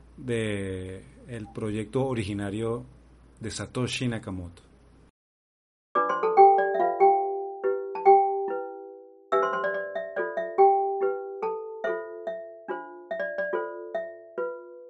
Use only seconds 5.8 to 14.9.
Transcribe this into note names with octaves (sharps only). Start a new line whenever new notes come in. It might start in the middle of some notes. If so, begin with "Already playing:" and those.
D4 F4 B4 D5 D6
C5 C6
A4 A5
G4 G5
D5
E5
F4 B4 F5
G4 G5
E4 G4 B4
A5
G4 G5
E4 B4
D4 G4 B4 E5 E6
C5 C6
C5 C6
D5
D5
E5
F4 A4 C5 D5
E5
G4 G5
E4 G4 B4
A4 A5
F4 A4 C5 E5
E5
D4 F4 C5
E5
D5
D5
F4 A4 C5
E5
F4 B4